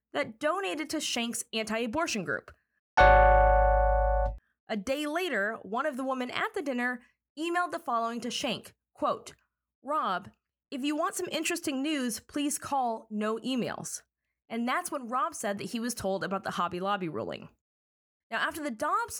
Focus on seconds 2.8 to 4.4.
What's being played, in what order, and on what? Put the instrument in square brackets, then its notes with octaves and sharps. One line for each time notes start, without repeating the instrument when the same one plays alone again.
[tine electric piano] G#1 C#5 D5 F#5 A5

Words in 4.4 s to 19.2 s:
A day later, one of the women at the dinner emailed the following to Schenck quote, Rob, if you want some interesting news, please call no emails. And that's when Rob said that he was told about the Hobby Lobby ruling. Now, after the Dobbs